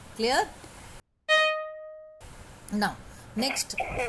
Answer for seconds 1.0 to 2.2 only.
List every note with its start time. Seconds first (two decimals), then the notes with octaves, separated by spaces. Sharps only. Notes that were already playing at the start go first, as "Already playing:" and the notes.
1.29 D#5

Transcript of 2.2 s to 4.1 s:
Now, next